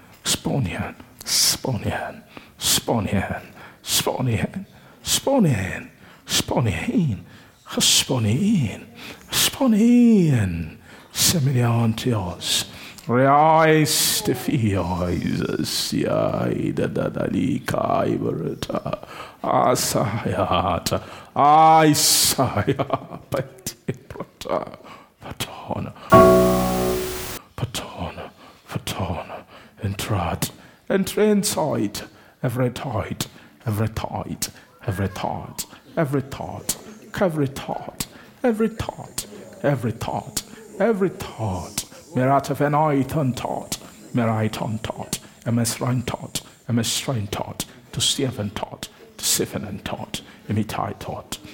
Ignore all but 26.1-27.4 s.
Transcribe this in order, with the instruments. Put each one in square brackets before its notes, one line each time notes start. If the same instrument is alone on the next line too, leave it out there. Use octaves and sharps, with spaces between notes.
[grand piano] B1 E5 C#6 F6